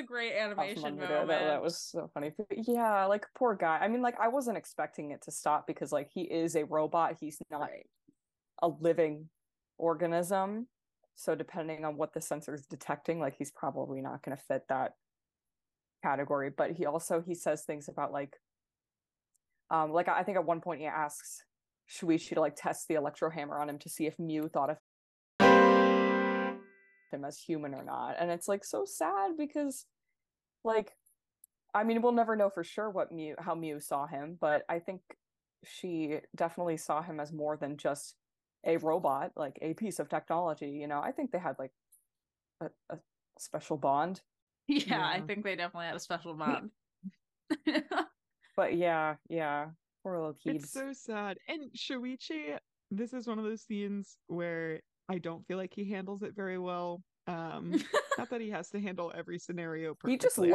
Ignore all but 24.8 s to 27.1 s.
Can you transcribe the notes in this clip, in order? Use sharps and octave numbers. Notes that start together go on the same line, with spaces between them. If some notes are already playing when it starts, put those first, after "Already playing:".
G3 A#3 C4 G4 B4 C5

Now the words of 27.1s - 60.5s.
him as human or not, and it's like so sad because, like, I mean, we'll never know for sure what Miu how Miu saw him, but I think she definitely saw him as more than just a robot, like a piece of technology. You know, I think they had like a, a special bond. Yeah, I think they definitely had a special bond. But yeah, yeah, poor little It's so sad. And Shuichi, this is one of those scenes where I don't feel like he handles it very well. Um, not that he has to handle every scenario he just perfectly.